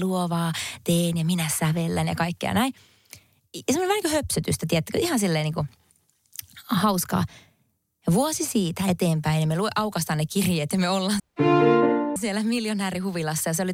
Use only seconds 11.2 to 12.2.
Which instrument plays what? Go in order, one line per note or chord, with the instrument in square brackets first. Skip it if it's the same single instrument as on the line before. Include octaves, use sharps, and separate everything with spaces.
[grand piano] D3 [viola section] F4
[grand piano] A#3
D4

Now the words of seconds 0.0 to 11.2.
luovaa teen ja minä sävellän ja kaikkea näin. Ja semmoinen vähän niin höpsötystä, tiedättekö, ihan silleen niin kuin hauskaa. Ja vuosi siitä eteenpäin niin me aukastaan ne kirjeet ja me ollaan